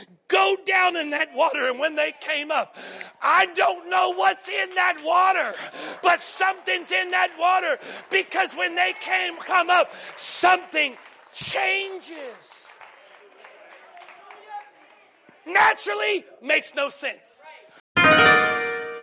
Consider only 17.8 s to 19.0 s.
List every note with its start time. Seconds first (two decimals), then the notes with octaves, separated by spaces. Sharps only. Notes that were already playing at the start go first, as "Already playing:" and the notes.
17.97 F4
18.04 D#4
18.11 F#5
18.18 A#4
18.25 D5